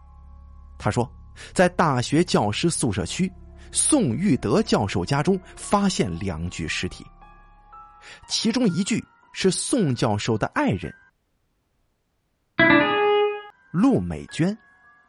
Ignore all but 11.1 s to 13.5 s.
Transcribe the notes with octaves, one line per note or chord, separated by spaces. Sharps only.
E4
D4
G#4